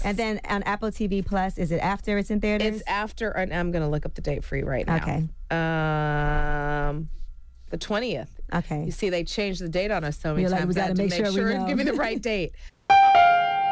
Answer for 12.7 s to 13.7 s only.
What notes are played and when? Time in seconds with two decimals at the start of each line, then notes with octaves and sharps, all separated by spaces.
12.90 G5
13.15 F5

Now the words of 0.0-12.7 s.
And then on Apple TV Plus, is it after it's in theaters? It's after, and I'm going to look up the date for you right now. Okay. Um, the twentieth. Okay. You see, they changed the date on us so many You're like, times. we I gotta make sure we and give me the right date.